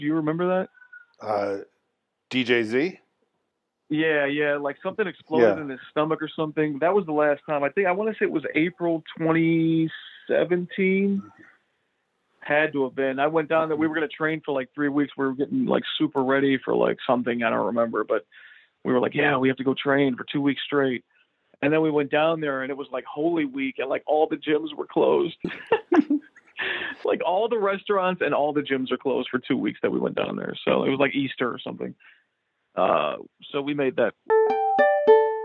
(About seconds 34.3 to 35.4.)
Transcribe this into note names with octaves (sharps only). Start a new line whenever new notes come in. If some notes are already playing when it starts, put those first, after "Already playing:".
Already playing: A4
G5
D5
A4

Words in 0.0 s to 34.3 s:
Do you remember that? Uh, DJZ. Yeah, yeah, like something exploded yeah. in his stomach or something. That was the last time. I think I want to say it was April 2017 had to have been. I went down there. We were going to train for like three weeks. We were getting like super ready for like something. I don't remember, but we were like, yeah, we have to go train for two weeks straight. And then we went down there and it was like Holy Week and like all the gyms were closed. like all the restaurants and all the gyms are closed for two weeks that we went down there. So it was like Easter or something. Uh, so we made that